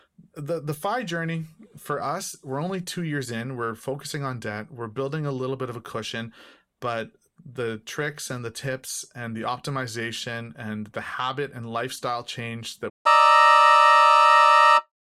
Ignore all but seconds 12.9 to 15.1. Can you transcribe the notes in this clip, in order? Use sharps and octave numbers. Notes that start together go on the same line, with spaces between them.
D5 D#5 A#5 E6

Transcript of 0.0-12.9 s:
the the FI journey for us, we're only two years in. We're focusing on debt. We're building a little bit of a cushion, but the tricks and the tips and the optimization and the habit and lifestyle change that